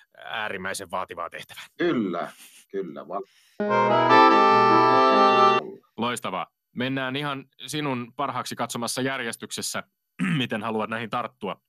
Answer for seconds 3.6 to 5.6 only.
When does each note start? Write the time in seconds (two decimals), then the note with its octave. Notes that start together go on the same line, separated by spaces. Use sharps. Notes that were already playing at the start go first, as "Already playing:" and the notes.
Already playing: G#3
3.69 B2 A#4 C5
3.89 E4 G#4 A#4
4.09 C4 G4 A4
4.29 G#3 G4 A4
4.50 B2
4.70 E4
4.90 C4
5.11 G#3
5.30 B2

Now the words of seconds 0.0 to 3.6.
äärimmäisen vaativaan tehtävään? Kyllä, kyllä. Val-